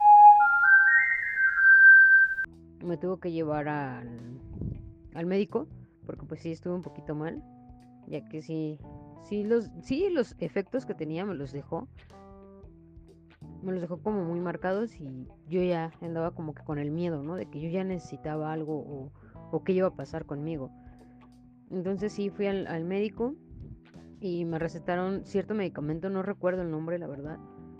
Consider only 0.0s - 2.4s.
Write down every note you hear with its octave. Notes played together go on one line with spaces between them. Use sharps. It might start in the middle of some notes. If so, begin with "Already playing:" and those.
Already playing: G#5
F6
G6
A#6
C7
A#6
G#6
G6
F6
G6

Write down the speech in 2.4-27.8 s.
me tuvo que llevar al, al, médico, porque pues sí estuve un poquito mal, ya que sí, sí los, sí los efectos que tenía me los dejó. Me los dejó como muy marcados y yo ya andaba como que con el miedo, ¿no? De que yo ya necesitaba algo o, qué iba a pasar conmigo. Entonces sí fui al, al médico y me recetaron cierto medicamento, no recuerdo el nombre, la verdad,